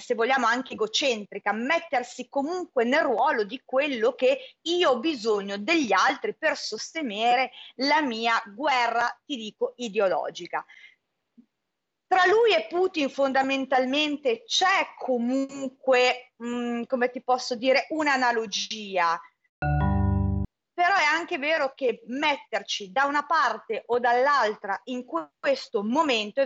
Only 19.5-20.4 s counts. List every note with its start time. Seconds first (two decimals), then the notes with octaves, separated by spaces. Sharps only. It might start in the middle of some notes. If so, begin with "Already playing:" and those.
19.62 D2 D3
19.81 G2 G3